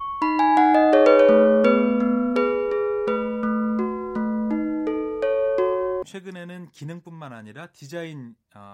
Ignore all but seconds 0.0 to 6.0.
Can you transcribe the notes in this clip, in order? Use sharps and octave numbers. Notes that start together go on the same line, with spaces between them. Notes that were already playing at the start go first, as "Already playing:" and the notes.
Already playing: C#6
D#4 B5
G#5
D#4 F#5
D#5
G#4 C#5
B4
C#5
A3
B3 B4
B3
G#4 B4
G#4
A3 B4
A3
F#4
A3
D#4
A4
A4 C#5
F#4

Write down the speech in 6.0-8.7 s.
최근에는 기능뿐만 아니라 디자인까지